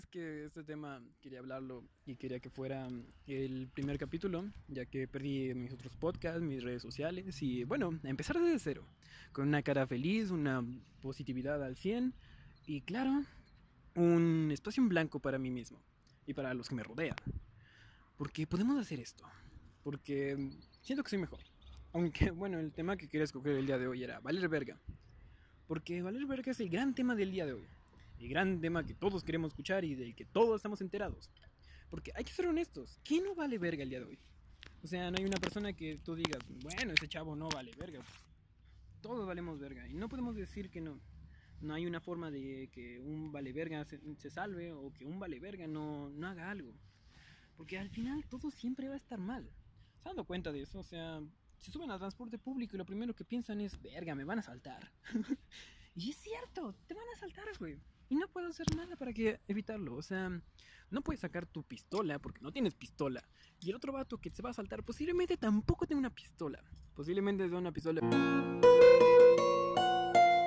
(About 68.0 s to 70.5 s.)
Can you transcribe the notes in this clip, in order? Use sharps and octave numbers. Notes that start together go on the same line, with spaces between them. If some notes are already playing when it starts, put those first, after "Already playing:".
Already playing: A#2 F3
C#4
B4
C5
B4
C5
C#5
F#5
F5